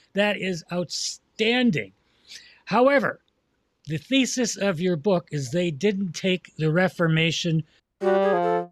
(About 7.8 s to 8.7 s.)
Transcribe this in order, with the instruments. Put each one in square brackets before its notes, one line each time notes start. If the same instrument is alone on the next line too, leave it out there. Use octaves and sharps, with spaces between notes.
[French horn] G3 [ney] F#4
[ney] G#4
[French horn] F3
[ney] A4